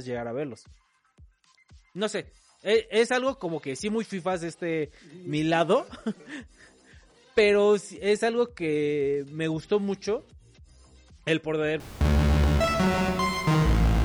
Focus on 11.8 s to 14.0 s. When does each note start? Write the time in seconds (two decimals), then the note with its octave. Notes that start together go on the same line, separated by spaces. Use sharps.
12.01 D2
12.60 E5
12.80 F#3
13.19 C6
13.47 D#3
13.65 A1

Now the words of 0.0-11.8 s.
llegar a verlos. No sé, E- Es, algo como que sí muy fifas este mi lado. pero es algo que me gustó mucho el poder